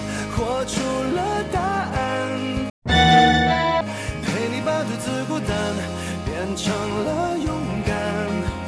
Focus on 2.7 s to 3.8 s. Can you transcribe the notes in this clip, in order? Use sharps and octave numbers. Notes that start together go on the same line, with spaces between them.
D#2 E3 F#5 A6
E4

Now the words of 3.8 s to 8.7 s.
陪你把独自孤单变成了勇，